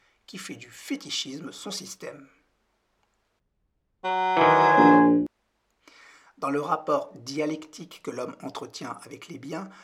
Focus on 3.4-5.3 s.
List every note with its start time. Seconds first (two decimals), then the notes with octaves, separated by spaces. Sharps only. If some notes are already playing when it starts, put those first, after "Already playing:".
4.04 F#3
4.37 D#3 E3 C5 G#5
4.77 A#1